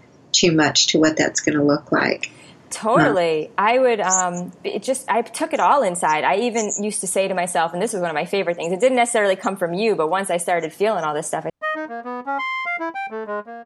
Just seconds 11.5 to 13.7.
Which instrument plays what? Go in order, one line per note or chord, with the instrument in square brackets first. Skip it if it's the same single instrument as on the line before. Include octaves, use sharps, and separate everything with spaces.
[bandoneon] D#5
D#4
A#3
B3
C#4
C6
F5
E4
G5
A3
G#3
A#3